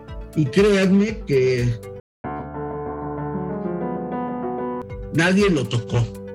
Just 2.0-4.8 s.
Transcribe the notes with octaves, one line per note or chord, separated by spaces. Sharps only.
D2
D2
D3
D3
D2
D3
D3
F#3
G#3
F3
B3
B3
B3
B3
F#4
B3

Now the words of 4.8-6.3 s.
nadie lo tocó,